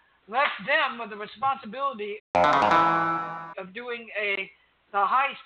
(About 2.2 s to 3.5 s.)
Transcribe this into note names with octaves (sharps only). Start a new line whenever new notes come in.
F2
D3
C#3
G#2
E3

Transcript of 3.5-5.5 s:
of doing a the heist